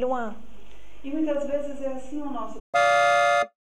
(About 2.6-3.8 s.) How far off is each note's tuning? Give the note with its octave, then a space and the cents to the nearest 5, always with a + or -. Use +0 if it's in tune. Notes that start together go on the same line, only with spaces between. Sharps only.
D5 -25 F5 +0 D#6 +5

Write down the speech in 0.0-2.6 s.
loin. E muitas vezes é assim o nosso